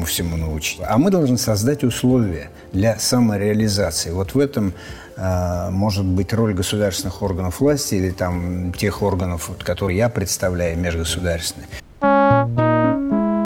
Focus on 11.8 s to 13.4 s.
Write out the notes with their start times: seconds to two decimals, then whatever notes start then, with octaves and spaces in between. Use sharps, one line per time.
12.03 G#3 C#4
12.30 A#2
12.57 A#2 D#4
12.84 C#4
13.11 G#3 E4